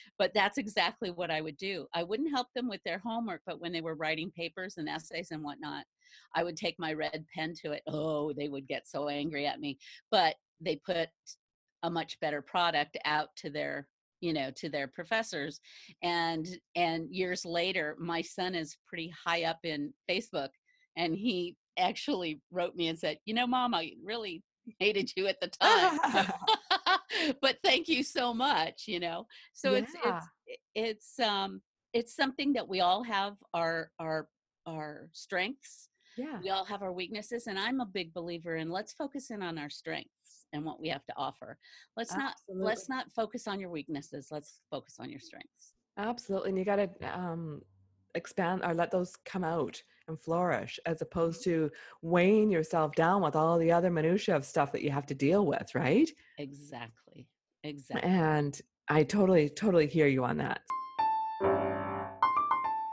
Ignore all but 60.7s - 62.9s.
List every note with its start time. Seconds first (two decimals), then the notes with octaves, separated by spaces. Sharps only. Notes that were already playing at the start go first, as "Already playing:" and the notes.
Already playing: C6
60.99 A5
61.40 A1 G2 G3
62.22 C6
62.37 D6
62.51 C6
62.64 A5